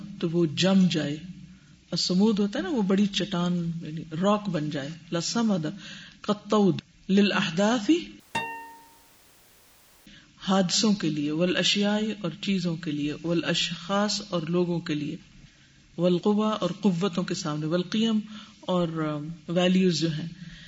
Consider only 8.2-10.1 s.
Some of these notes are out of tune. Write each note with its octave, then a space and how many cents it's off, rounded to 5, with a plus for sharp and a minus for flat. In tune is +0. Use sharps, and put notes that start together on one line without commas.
A#5 -30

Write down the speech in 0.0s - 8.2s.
تو وہ جم جائے۔ سمود ہوتا ہے نا، وہ بڑی چٹان یعنی راک بن جائے۔ لسمد قطود للاحداث